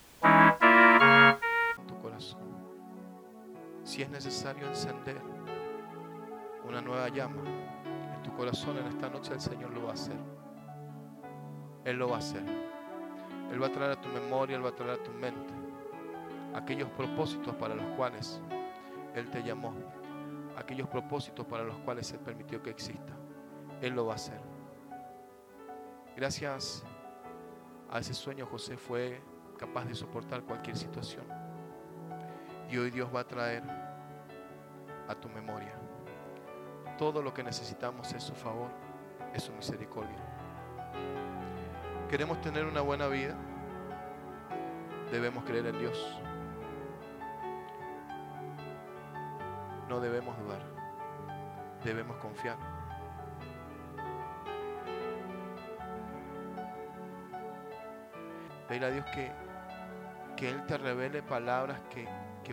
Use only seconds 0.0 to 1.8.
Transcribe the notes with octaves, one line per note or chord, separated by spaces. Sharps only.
E3 G#3 C#4 D#4 E4
A#3 E4 F4 A#4 D5 E5
C#3 A#3 G#4 C#6 F6
A#4